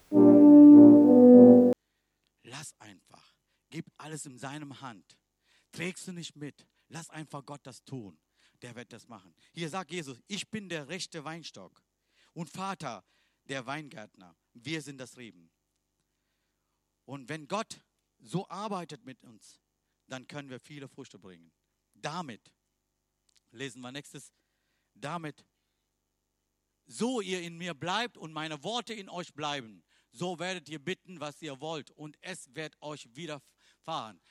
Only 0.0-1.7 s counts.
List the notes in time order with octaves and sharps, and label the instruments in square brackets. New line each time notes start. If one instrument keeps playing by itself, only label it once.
[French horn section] A#2 G3 D4
A#2 G3
B3
A#2 G3